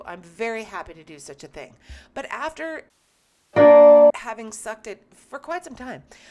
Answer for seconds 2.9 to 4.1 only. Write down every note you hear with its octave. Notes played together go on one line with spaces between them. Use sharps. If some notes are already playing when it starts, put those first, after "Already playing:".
A#3 D4 D5